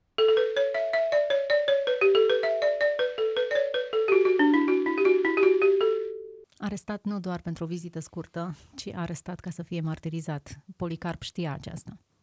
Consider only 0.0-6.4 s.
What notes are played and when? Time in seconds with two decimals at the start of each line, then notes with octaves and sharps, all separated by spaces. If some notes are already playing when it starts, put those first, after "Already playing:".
0.18 A4
0.28 A4
0.37 B4
0.57 C#5
0.74 E5
0.93 E5
1.12 D5
1.30 C#5
1.50 D5
1.68 C#5
1.87 B4
2.01 G4
2.15 A4
2.30 B4
2.43 E5
2.62 D5
2.81 D5
2.99 B4
3.18 A4
3.36 B4
3.51 D5
3.55 C#5
3.74 B4
3.93 A4
4.08 G4
4.12 F#4
4.25 F#4
4.39 D4
4.54 E4
4.68 F#4
4.86 E4
4.98 G4
5.05 F#4
5.25 E4
5.37 G4
5.43 F#4
5.62 G4
5.81 A4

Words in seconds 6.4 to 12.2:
Arestat nu doar pentru o vizită scurtă, ci arestat ca să fie martirizat. Policarp știa aceasta.